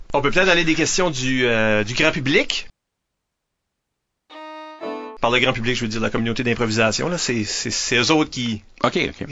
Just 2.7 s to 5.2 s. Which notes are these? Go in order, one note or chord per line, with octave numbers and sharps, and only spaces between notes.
D#4
A3 B3 D4 E4 A4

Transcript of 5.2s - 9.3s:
Par le grand public, je veux dire la communauté d'improvisation. Là, c'est, c'est, c'est eux autres qui, OK, OK.